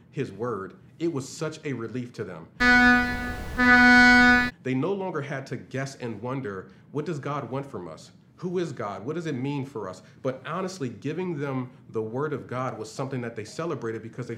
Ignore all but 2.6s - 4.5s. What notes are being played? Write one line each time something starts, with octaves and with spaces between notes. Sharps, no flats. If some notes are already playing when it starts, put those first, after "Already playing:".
Already playing: B3
B3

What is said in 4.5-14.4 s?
They no longer had to guess and wonder, what does God want from us? Who is God? What does it mean for us? But honestly, giving them the word of God was something that they celebrated because they